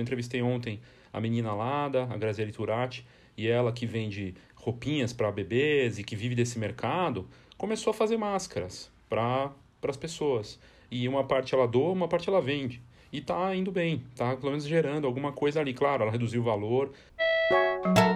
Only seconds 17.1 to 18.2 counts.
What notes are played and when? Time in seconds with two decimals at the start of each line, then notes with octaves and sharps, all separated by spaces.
17.20 E5
17.51 F#4 C#5 G#5
17.83 F#3 C#6
17.96 E4 A4 A#4 F#5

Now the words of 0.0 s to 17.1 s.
Eu entrevistei ontem a menina Lada, a Graziele Turati, e ela que vende roupinhas para bebês e que vive desse mercado, começou a fazer máscaras para as pessoas. E uma parte ela doa, uma parte ela vende. E tá indo bem, tá pelo menos gerando alguma coisa ali. Claro, ela reduziu o valor,